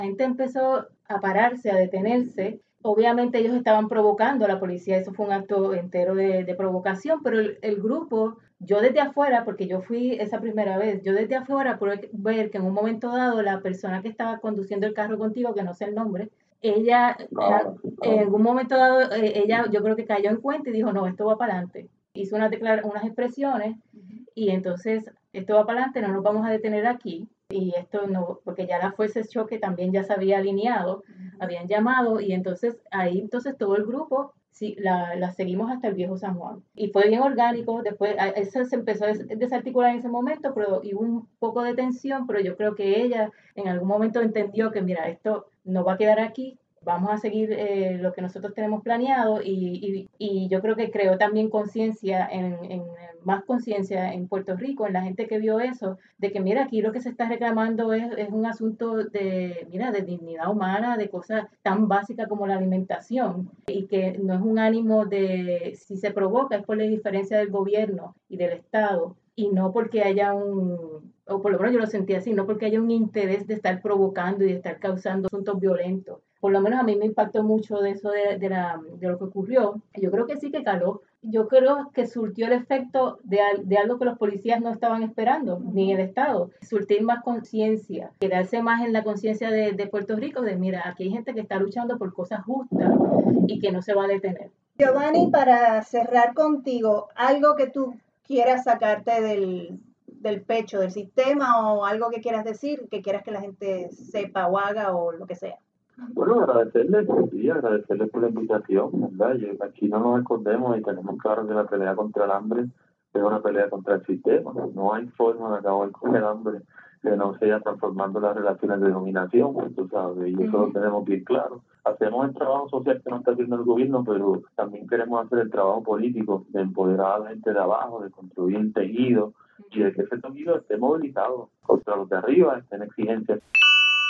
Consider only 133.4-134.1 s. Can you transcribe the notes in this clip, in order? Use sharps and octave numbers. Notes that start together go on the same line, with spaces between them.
E7
D6 F#6 F#7